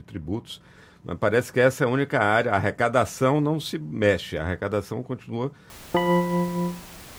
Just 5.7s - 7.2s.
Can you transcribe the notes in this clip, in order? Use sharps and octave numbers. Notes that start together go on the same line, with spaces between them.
F3 B5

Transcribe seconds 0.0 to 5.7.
tributos, mas parece que essa é a única área. A arrecadação não se mexe, a arrecadação continua,